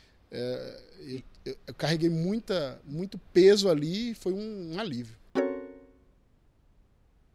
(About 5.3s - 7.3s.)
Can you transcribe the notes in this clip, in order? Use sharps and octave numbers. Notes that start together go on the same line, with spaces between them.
C4 C#4 F#4 A4 A#4 C#5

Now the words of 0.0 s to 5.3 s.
é, eu, eu- eu carreguei muita, muito peso ali e foi um, um alívio.